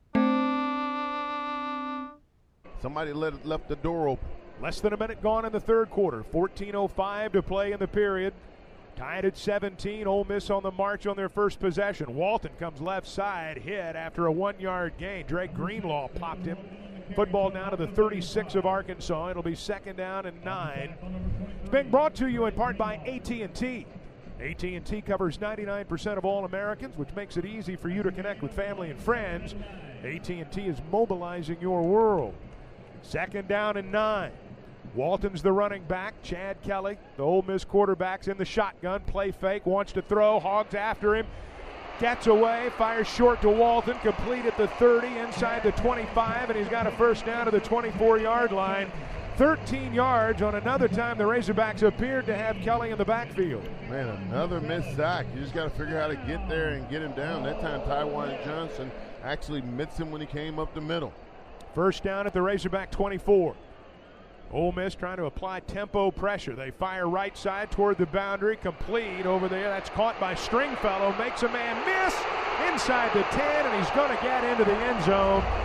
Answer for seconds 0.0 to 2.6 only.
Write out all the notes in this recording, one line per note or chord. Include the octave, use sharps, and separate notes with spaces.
A3 C4 D4